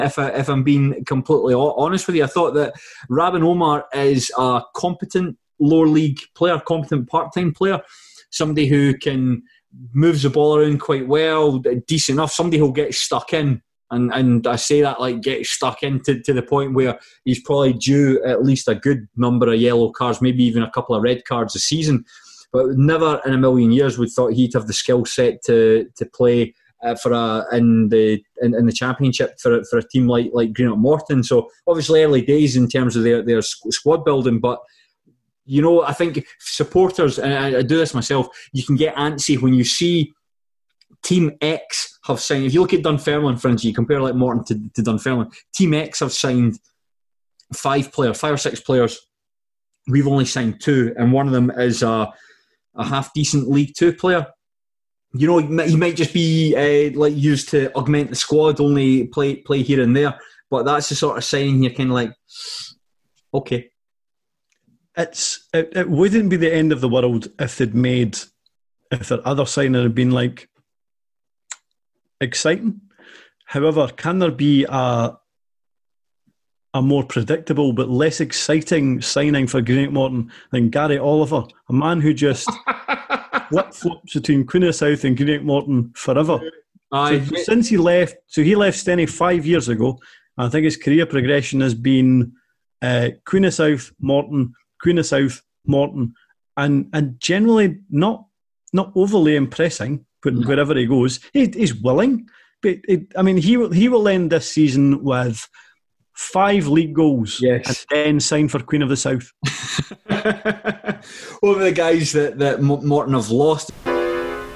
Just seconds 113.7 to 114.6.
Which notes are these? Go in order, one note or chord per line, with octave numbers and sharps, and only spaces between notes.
C4 F4 G#4 B4 C#5 D5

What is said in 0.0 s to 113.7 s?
If I, if I'm being completely honest with you, I thought that Rabin Omar is a competent lower league player, competent part time player, somebody who can moves the ball around quite well, decent enough. Somebody who'll get stuck in. And, and I say that like get stuck into to the point where he's probably due at least a good number of yellow cards, maybe even a couple of red cards a season. But never in a million years would thought he'd have the skill set to to play uh, for a in the in, in, the championship for for a team like like Greenock Morton. So obviously early days in terms of their their squad building, but you know I think supporters and I, do this myself. You can get antsy when you see Team X have signed. If you look at Dunfermline, for instance, you compare like Morton to, to Dunfermline. Team X have signed five players, five or six players. We've only signed two, and one of them is a, a half decent League Two player you know, he might just be uh, like used to augment the squad, only play play here and there. But that's the sort of sign you're kind of like, okay. It's it, it wouldn't be the end of the world if they'd made if their other signing had been like exciting. However, can there be a a more predictable but less exciting signing for Greenock Morton than Gary Oliver, a man who just flip flops between Queen of South and Greenock Morton forever. Aye. So since he left, so he left Steny five years ago. I think his career progression has been uh, Queen of South, Morton, Queen of South, Morton, and and generally not not overly impressing. No. wherever he goes, he, he's willing. But it, I mean, he will he will end this season with five league goals, yes. and then sign for Queen of the South. what were the guys that, that Morton have lost?